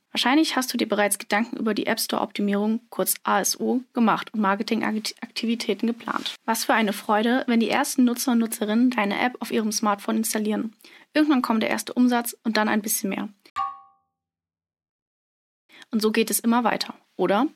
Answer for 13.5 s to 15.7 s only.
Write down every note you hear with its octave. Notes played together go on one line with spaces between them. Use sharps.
G5 C#6 D6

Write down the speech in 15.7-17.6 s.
Und so geht es immer weiter. Oder?